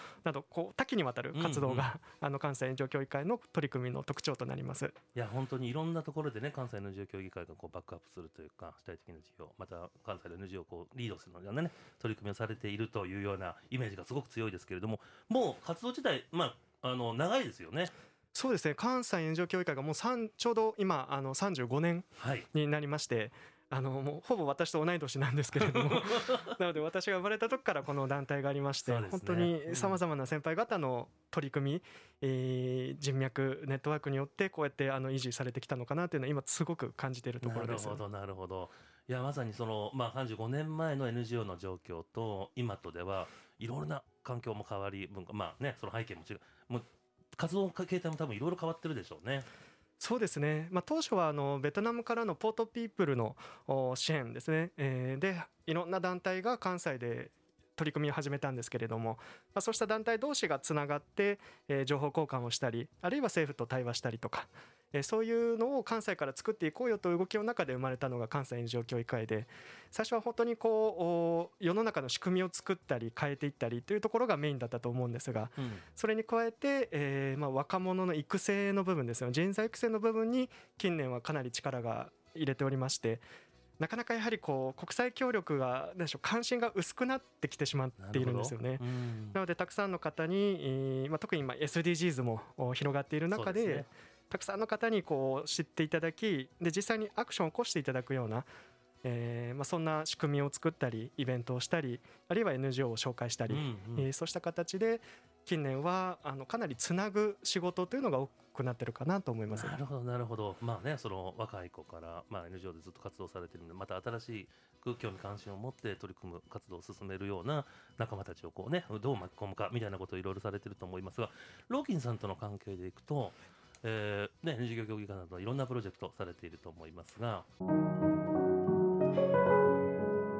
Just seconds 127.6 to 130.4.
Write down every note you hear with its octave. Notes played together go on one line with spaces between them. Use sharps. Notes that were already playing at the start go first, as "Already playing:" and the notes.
Already playing: F#2 F#3 C#4
D#3 D#4
F#2 D#4
D#4
C#4 F#4
F#3 F#4
C#3 D#5
C#5
F#2 B4
B4
G#4
C#4
G#3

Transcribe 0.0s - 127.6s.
などこう多岐にわたる活動が、 あの関西炎上協議会の取り組みの特徴となります。いや本当にいろんなところでね関西の NGO 協議会がこうバックアップするというか主体的な事業また関西の NGO をこうリードするのようなね取り組みをされているというようなイメージがすごく強いですけれどももう活動自体まああの長いですよね。そうですね。関西炎上協議会がもう3ちょうど今あの35年はい。になりましてあのもうほぼ私と同い年なんですけれども。なので私が生まれた時からこの団体がありまして、ね。本当にさまざまな先輩方の取り組み、えー人脈ネットワークによってこうやってあの維持されてきたのかなというのは今すごく感じているところです。なるほどなるほど。いやまさにその、まあ、35年前の NGO の状況と今とでは いろいろな環境も変わり文化まあねその背景も違う。もう活動の形態も多分いろいろ変わってるでしょうね。そうですね、まあ、当初はあのベトナムからのポートピープルの支援ですね、えーでいろんな団体が関西で取り組みを始めたんですけれども、まあ、そうした団体同士がつながって、えー情報交換をしたりあるいは政府と対話したりとか、えーそういうのを関西から作っていこうよという動きの中で生まれたのが関西炎上協議会で最初は本当にこうお世の中の仕組みを作ったり変えていったりというところがメインだったと思うんですがうん。それに加えて、えーまあ、若者の育成の部分ですよ人材育成の部分に近年はかなり力が入れておりましてなかなかやはりこう国際協力が何でしょう関心が薄くなってきてしまっているんですよね。うん。なのでたくさんの方に、えーまあ、特に今 SDGs もお広がっている中で たくさんの方にこう知っていただきで実際にアクションを起こしていただくような、えーまあ、そんな仕組みを作ったりイベントをしたりあるいは NGO を紹介したり、うんうんえーそうした形で、近年はあのかなりつなぐ仕事というのが多くなってるかなと思います。なるほどなるほどまあねその若い子から、まあ、NGO でずっと活動されてるのでまた新しい 興味関心を持って取り組む活動を進めるような仲間たちをこうねどう巻き込むかみたいなことをいろいろされてると思いますがローキンさんとの関係でいくと、えーね、事業協議会などいろんなプロジェクトされていると思いますが、